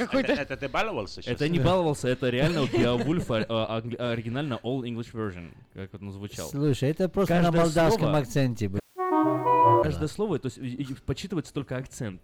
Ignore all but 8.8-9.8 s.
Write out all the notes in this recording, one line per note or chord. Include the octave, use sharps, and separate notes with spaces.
F#4
D#4
C3
B4
A#2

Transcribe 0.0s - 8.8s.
какой-то. Это, это ты баловался сейчас? Это не баловался, это реально вот Beowulf, а, англи- оригинально All English Version, как вот он звучал. Слушай, это просто на Каждое молдавском слово- акценте было.